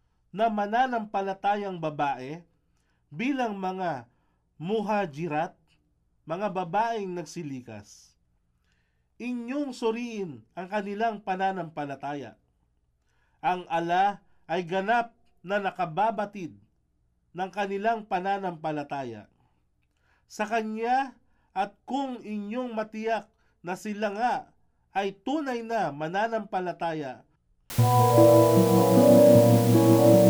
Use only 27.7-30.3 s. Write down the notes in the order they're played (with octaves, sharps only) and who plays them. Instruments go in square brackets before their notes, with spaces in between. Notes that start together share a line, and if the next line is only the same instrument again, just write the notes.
[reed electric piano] A#2 [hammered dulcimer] B3
[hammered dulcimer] A#3
D3
[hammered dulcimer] E3 [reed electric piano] E4
[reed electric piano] F#3
[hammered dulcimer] B2
C#3
[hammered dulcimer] G3 [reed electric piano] B3
[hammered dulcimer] G3
A#3
[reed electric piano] A#2 [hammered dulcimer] A#3
[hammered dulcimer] C#4 [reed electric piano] E4
[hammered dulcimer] D3
[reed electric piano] F#3